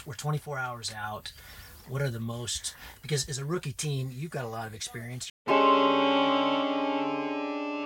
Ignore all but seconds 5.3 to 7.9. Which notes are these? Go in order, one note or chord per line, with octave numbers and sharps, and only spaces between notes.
G#3 C#4 D4 G4 A4 C6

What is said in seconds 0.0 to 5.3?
We're 24 hours out. What are the most? Because as a rookie team, you've got a lot of experience.